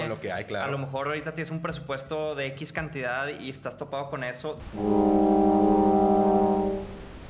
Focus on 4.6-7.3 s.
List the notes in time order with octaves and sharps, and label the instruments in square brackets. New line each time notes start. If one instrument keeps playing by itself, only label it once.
[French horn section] G#2 G3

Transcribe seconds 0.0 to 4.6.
Con lo que hay, claro. A lo mejor ahorita tienes un presupuesto de X cantidad y estás topado con eso,